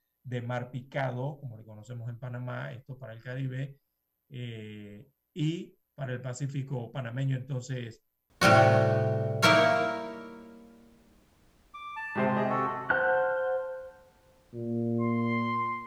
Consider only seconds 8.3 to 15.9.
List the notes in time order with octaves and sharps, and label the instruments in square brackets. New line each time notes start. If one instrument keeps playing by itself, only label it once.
[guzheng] A2 C3 G3 F#4
A#3 D#4 E4 A#4 C#5 F5
[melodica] D6
A5
[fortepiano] G#2 C3 C5
[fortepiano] C3 D#5 [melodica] G#4
[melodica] F#4 A4
[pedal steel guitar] C5 F#5 A5 F6 F#6
[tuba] A#2
[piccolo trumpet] C6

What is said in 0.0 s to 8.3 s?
de mar picado, como le conocemos en Panamá, esto para el Caribe, eh, y para el Pacífico panameño, entonces